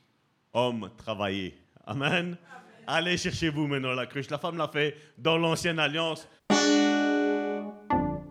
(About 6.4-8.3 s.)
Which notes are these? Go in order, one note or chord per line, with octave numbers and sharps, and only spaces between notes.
G#3 D4 F#4
G1 F2 D4